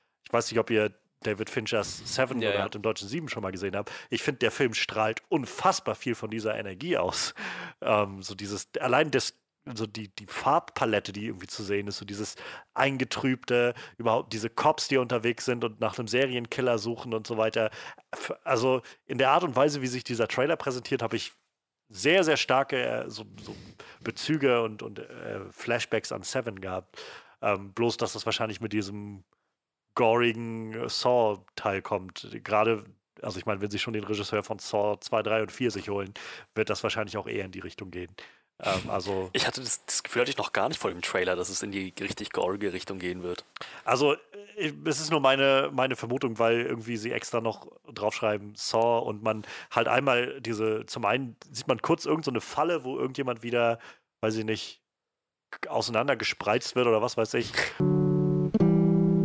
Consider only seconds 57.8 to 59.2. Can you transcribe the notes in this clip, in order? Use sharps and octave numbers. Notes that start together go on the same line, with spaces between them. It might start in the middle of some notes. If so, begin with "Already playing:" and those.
Already playing: D3 F#3
A3
E3 G3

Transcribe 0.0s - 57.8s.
ich weiß nicht, ob ihr David Finchers Seven ja, oder ja. halt im deutschen Sieben schon mal gesehen habt. Ich finde, der Film strahlt unfassbar viel von dieser Energie aus. Ähm, so dieses, allein das so die, die Farbpalette, die irgendwie zu sehen ist, so dieses eingetrübte, überhaupt diese Cops, die unterwegs sind und nach einem Serienkiller suchen und so weiter. Also in der Art und Weise, wie sich dieser Trailer präsentiert, habe ich sehr, sehr starke äh, so, so Bezüge und, und äh, Flashbacks an Seven gehabt. Ähm, bloß, dass das wahrscheinlich mit diesem gorigen Saw-Teil kommt. Gerade, also ich meine, wenn sie schon den Regisseur von Saw 2, 3 und 4 sich holen, wird das wahrscheinlich auch eher in die Richtung gehen. Ähm, also ich hatte das, das, Gefühl, hatte ich noch gar nicht vor dem Trailer, dass es in die richtig gorige Richtung gehen wird. Also es ist nur meine, meine Vermutung, weil irgendwie sie extra noch draufschreiben Saw und man halt einmal diese, zum einen sieht man kurz irgendeine so Falle, wo irgendjemand wieder, weiß ich nicht, auseinandergespreizt wird oder was weiß ich.